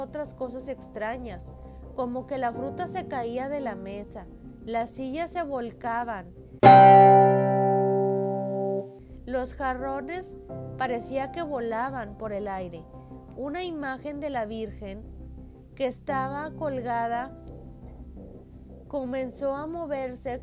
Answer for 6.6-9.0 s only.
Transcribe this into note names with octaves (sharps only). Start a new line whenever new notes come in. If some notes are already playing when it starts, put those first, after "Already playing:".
C3 G3 G5